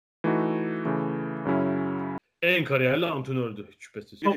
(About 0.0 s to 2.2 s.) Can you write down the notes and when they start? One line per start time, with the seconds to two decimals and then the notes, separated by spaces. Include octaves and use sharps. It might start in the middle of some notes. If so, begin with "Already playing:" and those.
0.24 E3 A3 D#4 F#4
0.85 C#3 E3 A3
1.45 F#2 C#3 F#3 C#4 E4